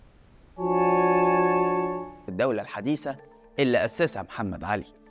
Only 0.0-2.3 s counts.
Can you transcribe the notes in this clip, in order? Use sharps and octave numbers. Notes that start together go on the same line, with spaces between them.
F3 D4 F#4 C#5 G#5 A5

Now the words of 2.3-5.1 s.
الدولة الحديثة اللي أسسها محمد علي